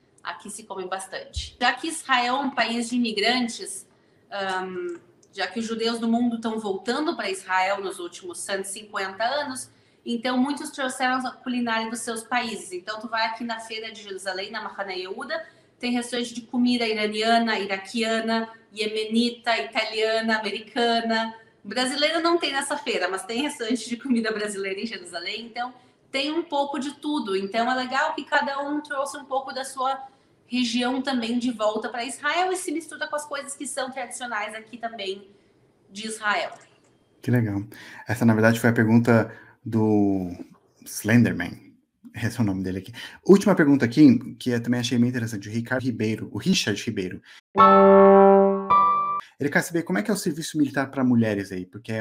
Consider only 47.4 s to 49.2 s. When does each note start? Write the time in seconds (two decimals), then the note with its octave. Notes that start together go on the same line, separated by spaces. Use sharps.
47.58 G3 A5 C#6 E6
48.70 B5 D6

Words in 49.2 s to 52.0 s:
Ele quer saber como é que é o serviço militar para mulheres aí, porque é